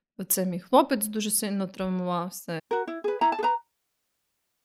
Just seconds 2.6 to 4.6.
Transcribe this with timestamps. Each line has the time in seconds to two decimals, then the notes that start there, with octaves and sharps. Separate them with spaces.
2.71 F#4 A#4
2.87 E4
3.04 G#4 B4
3.21 E4 A#5
3.32 A5
3.39 G#4
3.43 B4 A#5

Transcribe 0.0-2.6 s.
оце мій хлопець дуже сильно травмувався,